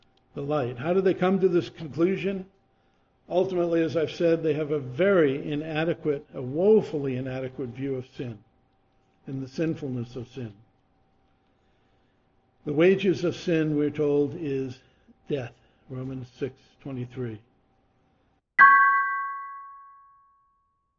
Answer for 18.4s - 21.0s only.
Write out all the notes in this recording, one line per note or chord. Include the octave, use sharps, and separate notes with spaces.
C#6 G6 G#6 B6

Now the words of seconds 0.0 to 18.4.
the light. How do they come to this conclusion? Ultimately, as I've said, they have a very inadequate, a woefully inadequate view of sin and the sinfulness of sin. The wages of sin, we're told, is death. Romans 6:23.